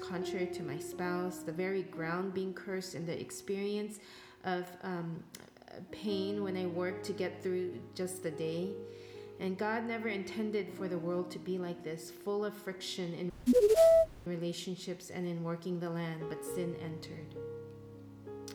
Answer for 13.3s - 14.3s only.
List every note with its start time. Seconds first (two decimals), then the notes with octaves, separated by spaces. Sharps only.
13.47 B3
13.54 B4
13.61 G#4
13.69 A4
13.76 E5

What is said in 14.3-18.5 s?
relationships and in working the land, but sin entered.